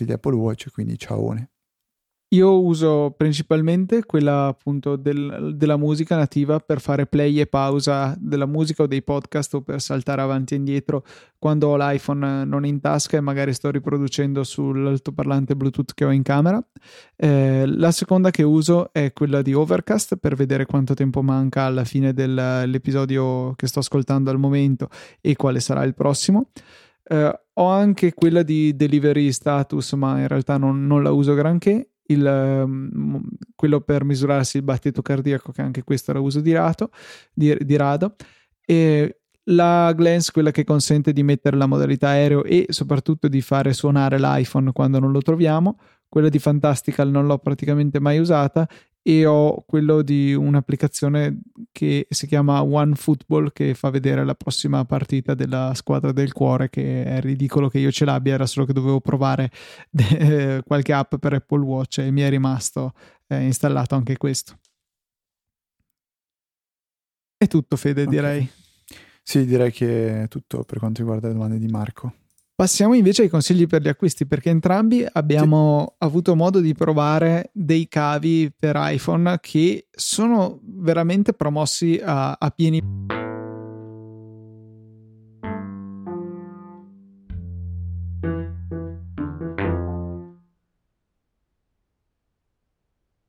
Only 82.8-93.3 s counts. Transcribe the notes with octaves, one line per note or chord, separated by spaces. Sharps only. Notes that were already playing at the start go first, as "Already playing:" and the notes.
Already playing: G2
A2 B3
G2 A3
F3
F2
E3
E3
E2 D3
E3
G2
F2 E3
F3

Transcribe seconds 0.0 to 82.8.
gli Apple Watch, quindi ciaone. Io uso principalmente quella appunto del, della musica nativa per fare play e pausa della musica o dei podcast o per saltare avanti e indietro quando ho l'iPhone non in tasca e magari sto riproducendo sull'altoparlante Bluetooth che ho in camera. Eh, la seconda che uso è quella di Overcast per vedere quanto tempo manca alla fine dell'episodio che sto ascoltando al momento e quale sarà il prossimo. Eh, ho anche quella di delivery status, ma in realtà non, non la uso granché. Il, um, quello per misurarsi il battito cardiaco, che anche questo la uso di, rato, di, di rado. E la Glance, quella che consente di mettere la modalità aereo e soprattutto di fare suonare l'iPhone quando non lo troviamo. Quella di Fantastical non l'ho praticamente mai usata e ho quello di un'applicazione che si chiama One Football che fa vedere la prossima partita della squadra del cuore che è ridicolo che io ce l'abbia era solo che dovevo provare de- qualche app per Apple Watch e mi è rimasto eh, installato anche questo. È tutto Fede okay. direi. Sì direi che è tutto per quanto riguarda le domande di Marco Passiamo invece ai consigli per gli acquisti perché entrambi abbiamo sì. avuto modo di provare dei cavi per iPhone che sono veramente promossi a, a pieni